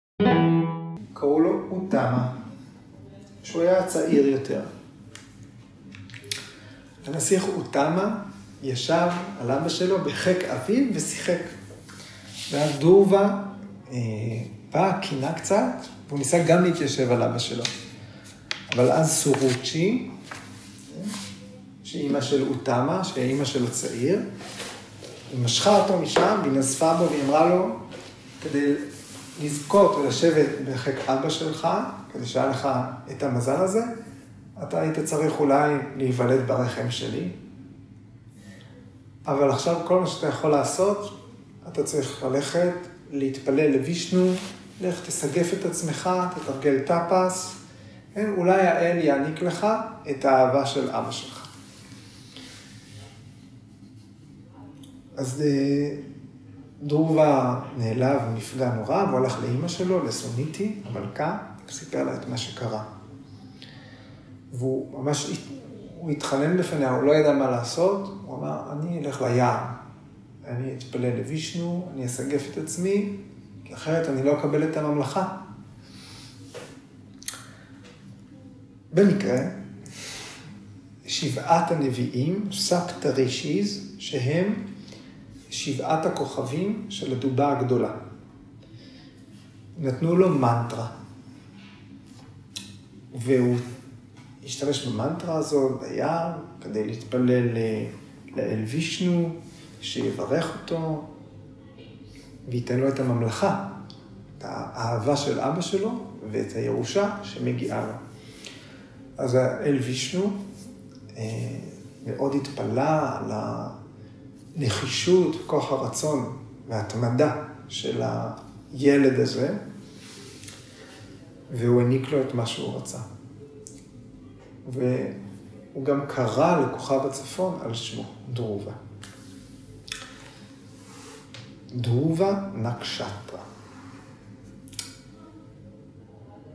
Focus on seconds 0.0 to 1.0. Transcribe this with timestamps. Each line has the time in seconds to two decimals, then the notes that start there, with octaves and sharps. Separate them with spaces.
0.20 G#3
0.25 B3
0.31 E3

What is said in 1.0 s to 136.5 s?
קראו לו אוטמה, שהוא היה צעיר יותר. הנסיך אוטמה ישב על אבא שלו בחיק אביו ושיחק. ואז דורבה אה, בא, קינה קצת, והוא ניסה גם להתיישב על אבא שלו. אבל אז סורוצ'י, שהיא אימא של אוטמה, שהיא אימא של הצעיר, היא משכה אותו משם, והיא נזפה בו והיא אמרה לו, כדי לזכות ולשבת בחיק אבא שלך, כדי שהיה לך את המזל הזה, אתה היית צריך אולי להיוולד ברחם שלי. אבל עכשיו כל מה שאתה יכול לעשות, אתה צריך ללכת, להתפלל לווישנו, לך תסגף את עצמך, תתרגל טאפס, כן? אולי האל יעניק לך את האהבה של אבא שלך. אז אה, דרובה נעלב ונפגע נורא, והוא הלך לאימא שלו, לסוניטי, המלכה, וסיפר לה את מה שקרה. והוא ממש, הוא התחנן בפניה, הוא לא ידע מה לעשות, הוא אמר, אני אלך ליער, אני אתפלל לווישנו, אני אסגף את עצמי, כי אחרת אני לא אקבל את הממלכה. במקרה, שבעת הנביאים, סבתא רישיז, שהם שבעת הכוכבים של הדובה הגדולה. נתנו לו מנטרה. והוא השתמש במנטרה הזאת ביער כדי להתפלל לאל וישנו, שיברך אותו וייתן לו את הממלכה, את האהבה של אבא שלו ואת הירושה שמגיעה לו. אז האל וישנו אה, מאוד התפלא על הנחישות, כוח הרצון והתמדה של הילד הזה, והוא העניק לו את מה שהוא רצה. והוא גם קרא לכוכב הצפון על שמו, דרובה. דרובה נקשטרה.